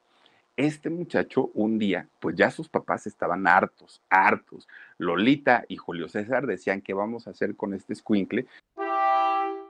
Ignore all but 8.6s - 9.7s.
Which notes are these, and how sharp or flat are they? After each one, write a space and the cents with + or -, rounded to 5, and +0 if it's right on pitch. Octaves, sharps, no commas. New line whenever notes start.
E4 +0 G4 +0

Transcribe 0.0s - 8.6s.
Este muchacho un día, pues ya sus papás estaban hartos, hartos. Lolita y Julio César decían qué vamos a hacer con este squinkle